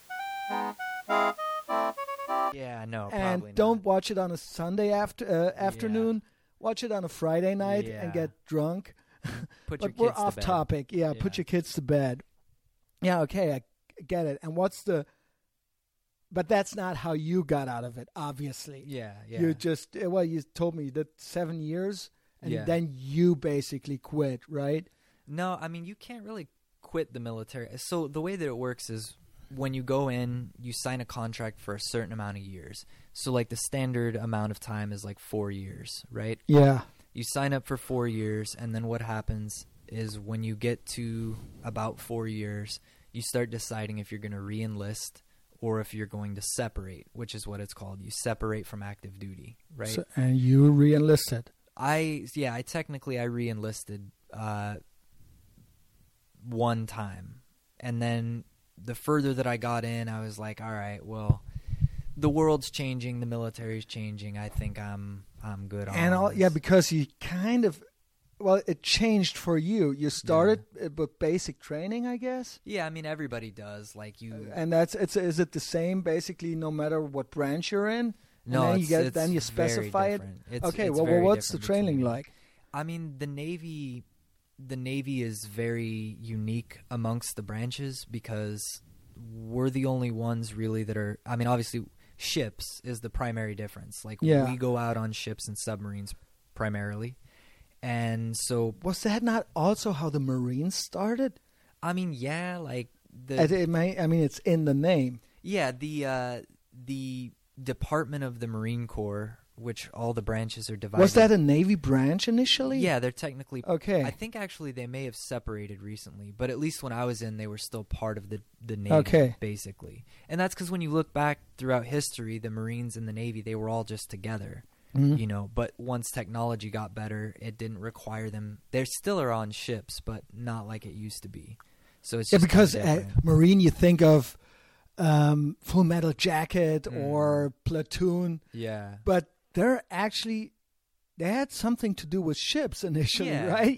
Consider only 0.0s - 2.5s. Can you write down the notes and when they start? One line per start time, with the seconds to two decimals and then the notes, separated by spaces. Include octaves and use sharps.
0.10 F#5
0.19 G5
0.50 G#3 B3 D#4
0.79 F#5
1.08 G#3 C4 E4 G#4 F5
1.38 D#5
1.68 A3 C4 E4 D5
1.97 C#5
2.07 C#5
2.18 C#5
2.28 C4 E4 G4 D5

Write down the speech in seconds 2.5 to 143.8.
yeah, no, and probably don't not. watch it on a Sunday after uh, afternoon. Watch it on a Friday night Yeah. and get drunk. Put your but we're kids to off bed. topic. Yeah, put your kids to bed. Yeah, okay, I get it. And what's the but that's not how you got out of it. Obviously, Yeah, yeah. you just uh, well, you told me that seven years, and Yeah. then you basically quit, right? No, I mean you can't really quit the military. So the way that it works is when you go in, you sign a contract for a certain amount of years. So like the standard amount of time is like 4 years, right? Yeah. You sign up for 4 years and then what happens is when you get to about 4 years, you start deciding if you're going to re-enlist or if you're going to separate, which is what it's called. You separate from active duty, right? So, and you re-enlisted. I yeah, I technically I re-enlisted uh, one time, and then the further that I got in, I was like, all right, well, the world's changing, the military's changing. I think I'm I'm good on and all, yeah, because you kind of, well, it changed for you. You started uh, with basic training, I guess, yeah, I mean everybody does. Like you, and that's it's. Is it the same basically, no matter what branch you're in? no, and then you get then you specify it. It's, okay, it's well, well, what's the training between- like? I mean, the Navy, the Navy is very unique amongst the branches because we're the only ones really that are. I mean, obviously, ships is the primary difference. Like Yeah. we go out on ships and submarines primarily, and so Was that not also how the Marines started? I mean, yeah, like the It, it may, I mean, it's in the name. yeah the uh, the Department of the Marine Corps, which all the branches are divided. Was that a Navy branch initially? Yeah, they're technically Okay. I think actually they may have separated recently, but at least when I was in, they were still part of the the Navy, Okay. basically. And that's because when you look back throughout history, the Marines and the Navy they were all just together, Mhm. you know. But once technology got better, it didn't require them. They still are on ships, but not like it used to be. So it's Yeah, because uh. Marine, you think of um, Full Metal Jacket Mm. or Platoon, yeah, but they're actually they had something to do with ships initially, Yeah. right?